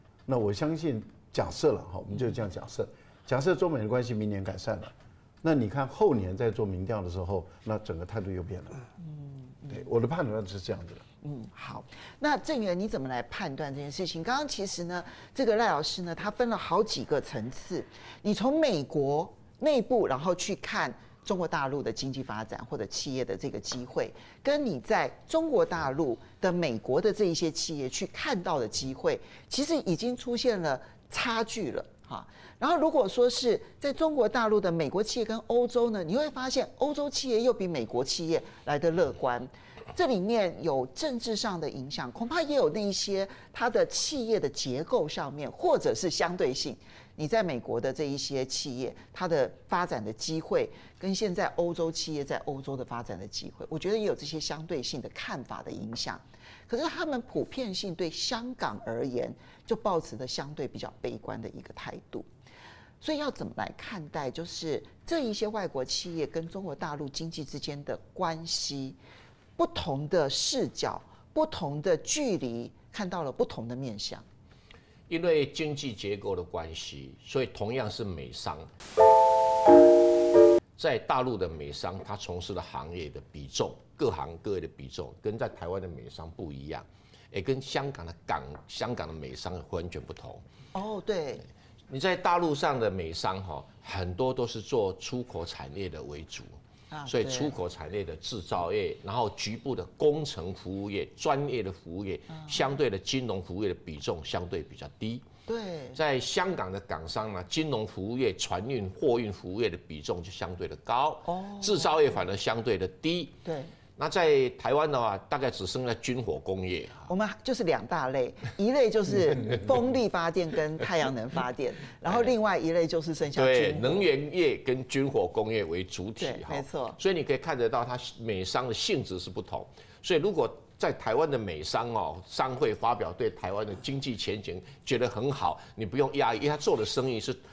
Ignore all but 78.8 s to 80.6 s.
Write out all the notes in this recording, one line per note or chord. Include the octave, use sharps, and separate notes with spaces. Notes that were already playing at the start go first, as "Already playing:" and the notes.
A4 C5 E5 A5
D4 F4 A#4 D#5 G#5
F4 A4 D5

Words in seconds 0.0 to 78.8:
那我相信，假设了哈，我们就这样假设，假设中美的关系明年改善了。那你看后年在做民调的时候，那整个态度又变了。嗯，对，我的判断是这样子的。嗯，好，那郑源你怎么来判断这件事情？刚刚其实呢，这个赖老师呢，他分了好几个层次。你从美国内部，然后去看中国大陆的经济发展或者企业的这个机会，跟你在中国大陆的美国的这一些企业去看到的机会，其实已经出现了差距了。哈，然后如果说是在中国大陆的美国企业跟欧洲呢，你会发现欧洲企业又比美国企业来的乐观，这里面有政治上的影响，恐怕也有那一些它的企业的结构上面，或者是相对性。你在美国的这一些企业，它的发展的机会，跟现在欧洲企业在欧洲的发展的机会，我觉得也有这些相对性的看法的影响。可是他们普遍性对香港而言，就抱持的相对比较悲观的一个态度。所以要怎么来看待，就是这一些外国企业跟中国大陆经济之间的关系，不同的视角、不同的距离，看到了不同的面向。因为经济结构的关系，所以同样是美商，